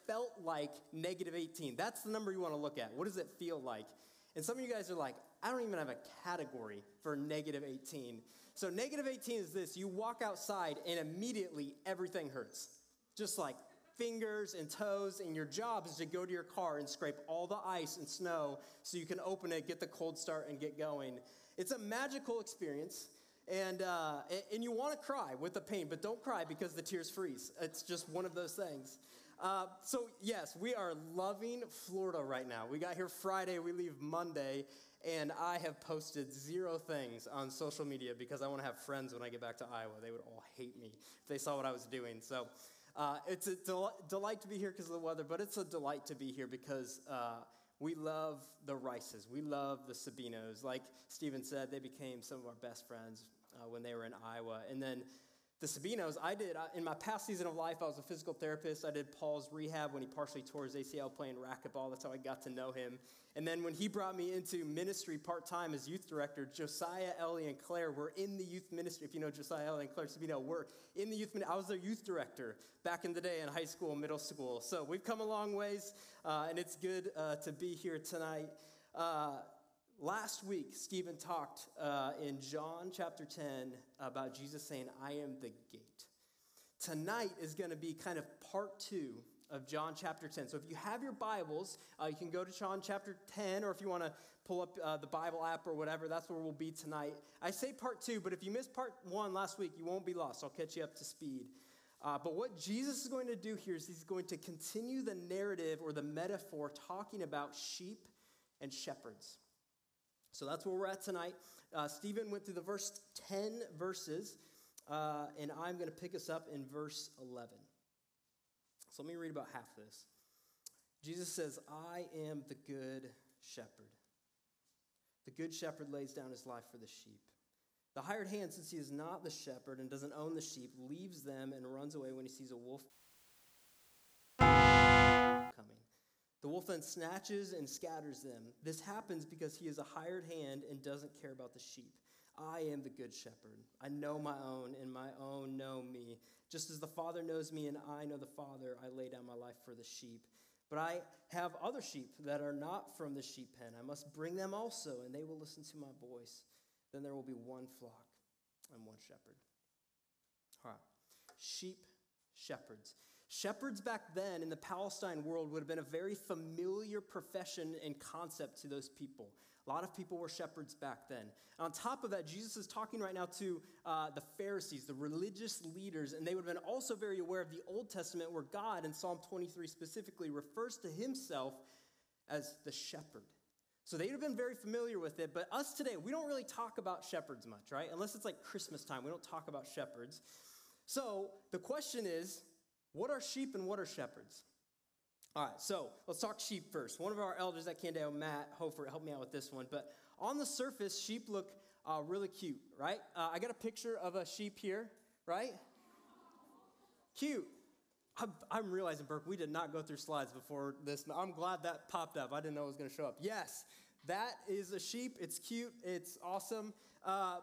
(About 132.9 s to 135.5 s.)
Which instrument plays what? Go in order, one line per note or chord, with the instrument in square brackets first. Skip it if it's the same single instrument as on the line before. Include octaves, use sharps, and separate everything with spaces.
[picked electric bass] D1 G1 C2 [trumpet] B3 [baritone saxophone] F4 [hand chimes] G#5 E6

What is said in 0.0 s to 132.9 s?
felt like negative 18. That's the number you want to look at. What does it feel like? And some of you guys are like, I don't even have a category for negative 18. So, negative 18 is this you walk outside and immediately everything hurts. Just like fingers and toes, and your job is to go to your car and scrape all the ice and snow so you can open it, get the cold start, and get going. It's a magical experience. And, uh, and you want to cry with the pain, but don't cry because the tears freeze. It's just one of those things. Uh, so, yes, we are loving Florida right now. We got here Friday, we leave Monday, and I have posted zero things on social media because I want to have friends when I get back to Iowa. They would all hate me if they saw what I was doing. So, uh, it's a del- delight to be here because of the weather, but it's a delight to be here because uh, we love the Rices. We love the Sabinos. Like Stephen said, they became some of our best friends uh, when they were in Iowa. And then the Sabinos, I did, in my past season of life, I was a physical therapist. I did Paul's rehab when he partially tore his ACL playing racquetball. That's how I got to know him. And then when he brought me into ministry part time as youth director, Josiah, Ellie, and Claire were in the youth ministry. If you know Josiah, Ellie, and Claire Sabino, were in the youth ministry. I was their youth director back in the day in high school middle school. So we've come a long ways, uh, and it's good uh, to be here tonight. Uh, Last week, Stephen talked uh, in John chapter 10 about Jesus saying, I am the gate. Tonight is going to be kind of part two of John chapter 10. So if you have your Bibles, uh, you can go to John chapter 10, or if you want to pull up uh, the Bible app or whatever, that's where we'll be tonight. I say part two, but if you missed part one last week, you won't be lost. I'll catch you up to speed. Uh, but what Jesus is going to do here is he's going to continue the narrative or the metaphor talking about sheep and shepherds. So that's where we're at tonight. Uh, Stephen went through the first 10 verses, uh, and I'm going to pick us up in verse 11. So let me read about half this. Jesus says, I am the good shepherd. The good shepherd lays down his life for the sheep. The hired hand, since he is not the shepherd and doesn't own the sheep, leaves them and runs away when he sees a wolf